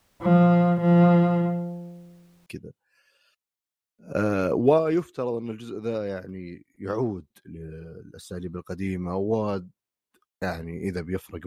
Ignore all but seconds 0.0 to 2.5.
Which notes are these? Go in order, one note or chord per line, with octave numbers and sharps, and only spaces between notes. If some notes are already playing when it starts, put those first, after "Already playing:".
F3
F3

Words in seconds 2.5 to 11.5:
كذا. آه ويفترض إن الجزء ذا يعني يعود للأساليب القديمة و يعني إذا بيفرق